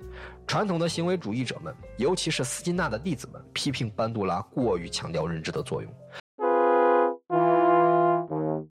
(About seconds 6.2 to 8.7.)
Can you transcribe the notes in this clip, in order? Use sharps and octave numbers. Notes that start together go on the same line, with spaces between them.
C4 F4 G#4 B4
E3 F4
D#2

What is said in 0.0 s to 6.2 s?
传统的行为主义者们，尤其是斯金纳的弟子们，批评班杜拉过于强调认知的作用，